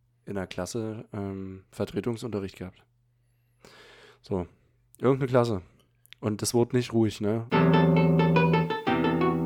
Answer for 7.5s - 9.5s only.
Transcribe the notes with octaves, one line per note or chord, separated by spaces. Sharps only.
E2 C3 F#3 A4
A4
A4
A4
B4
A4
A4
E2 C3 E3 G4
A4
F#4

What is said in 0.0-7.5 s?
in der Klasse ähm, Vertretungsunterricht gehabt. So, irgendeine Klasse. Und das wurde nicht ruhig, ne?